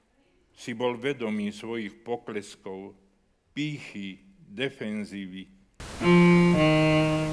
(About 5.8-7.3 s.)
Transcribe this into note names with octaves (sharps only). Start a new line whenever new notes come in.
F3
D#3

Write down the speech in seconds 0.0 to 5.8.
si bol vedomý svojich pokleskov, pýchy, defenzívy,